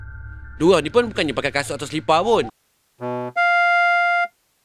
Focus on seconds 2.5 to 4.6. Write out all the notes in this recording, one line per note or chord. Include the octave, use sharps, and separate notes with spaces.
B2
F5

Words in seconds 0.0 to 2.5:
Dua ni pun bukannya pakai kasut atau selipar pun.